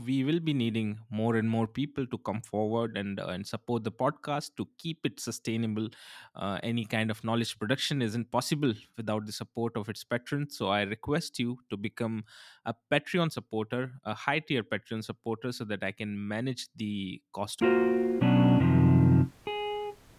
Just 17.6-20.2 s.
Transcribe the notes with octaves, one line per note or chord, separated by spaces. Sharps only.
A#3 F4 F#4 C5
B2 F#3 B3 C#4 D4
F#2 C3 D#3 F3
G#4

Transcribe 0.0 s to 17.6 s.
we will be needing more and more people to come forward and uh, and support the podcast to keep it sustainable. Uh, any kind of knowledge production isn't possible without the support of its patrons. So i request you to become a patreon supporter a high tier patreon supporter so that i can manage the cost